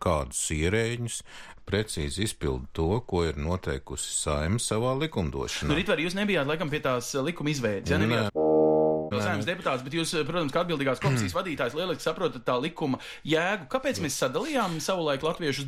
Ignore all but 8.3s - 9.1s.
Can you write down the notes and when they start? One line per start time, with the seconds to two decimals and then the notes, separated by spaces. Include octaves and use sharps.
8.36 D#2